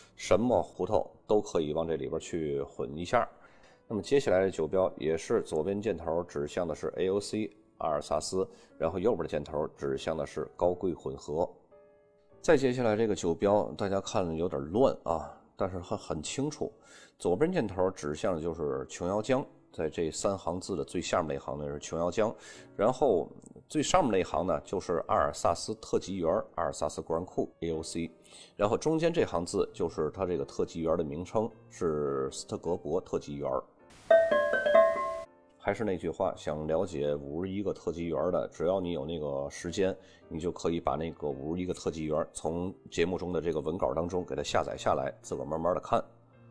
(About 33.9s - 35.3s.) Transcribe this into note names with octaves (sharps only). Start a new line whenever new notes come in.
C#5 E5
F#4 D5
C#5
D5
F#4 E5
F#4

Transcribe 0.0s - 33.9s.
什么葡萄都可以往这里边去混一下。那么接下来的酒标也是左边箭头指向的是 AOC 阿尔萨斯，然后右边的箭头指向的是高贵混合。再接下来这个酒标，大家看的有点乱啊，但是很很清楚。左边箭头指向的就是琼瑶浆，在这三行字的最下面那行呢是琼瑶浆，然后 最上面那行呢就是阿尔萨斯特级园阿尔萨斯国然库 AOC，然后中间这行字就是它这个特级园的名称是斯特格伯特级园